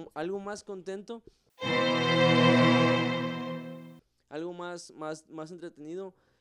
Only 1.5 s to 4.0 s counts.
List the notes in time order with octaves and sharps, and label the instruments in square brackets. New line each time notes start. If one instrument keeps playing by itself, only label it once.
[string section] B2 E3 C5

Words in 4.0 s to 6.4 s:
algo más, más, más entretenido.